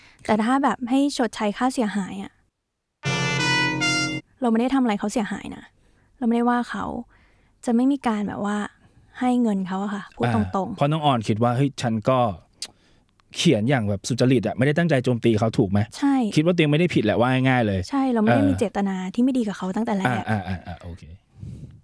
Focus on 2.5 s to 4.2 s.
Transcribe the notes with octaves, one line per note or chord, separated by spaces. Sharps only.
F1 C#3 D4
D#4 B4
F5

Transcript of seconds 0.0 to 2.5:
แต่ถ้าแบบให้ชดใช้ค่าเสียหายอะ